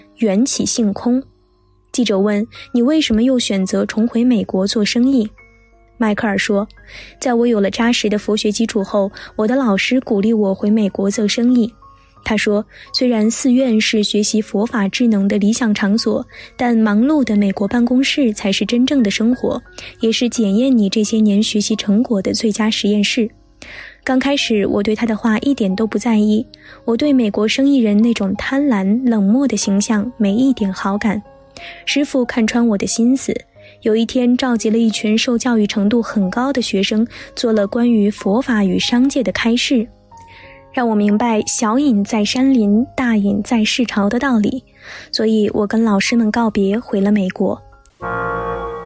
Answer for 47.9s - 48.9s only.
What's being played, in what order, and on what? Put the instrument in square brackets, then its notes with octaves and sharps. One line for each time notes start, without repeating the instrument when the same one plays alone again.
[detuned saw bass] A1 [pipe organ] A#2 F3 [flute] A#4 [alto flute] C#6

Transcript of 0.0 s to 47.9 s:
：“缘起性空。”记者问：“你为什么又选择重回美国做生意？”迈克尔说：“在我有了扎实的佛学基础后，我的老师鼓励我回美国做生意。他说，虽然寺院是学习佛法智能的理想场所，但忙碌的美国办公室才是真正的生活，也是检验你这些年学习成果的最佳实验室。刚开始我对他的话一点都不在意，我对美国生意人那种贪婪冷漠的形象没一点好感。师傅看穿我的心思，有一天召集了一群受教育程度很高的学生，做了关于佛法与商界的开示，让我明白“小隐在山林，大隐在市朝”的道理。所以我跟老师们告别，回了美国。